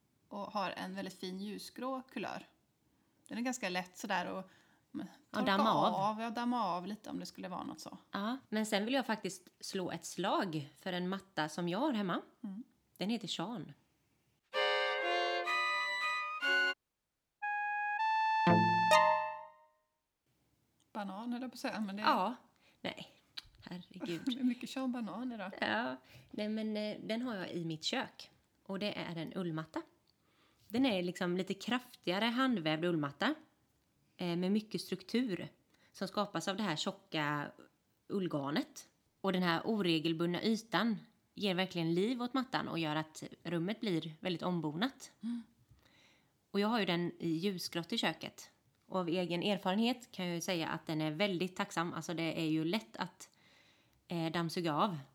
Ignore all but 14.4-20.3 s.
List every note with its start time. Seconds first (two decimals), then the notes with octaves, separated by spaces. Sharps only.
14.54 G#4 C5 D5 F#5 A#5
15.02 F4 A4 C#5
15.46 D5 B5 D#6 B6
16.01 D#6
16.42 C#4 F#4 C6 F6 F#6
17.43 G#5
17.99 A5
18.47 A2 F3
18.91 D#5 A#5 C6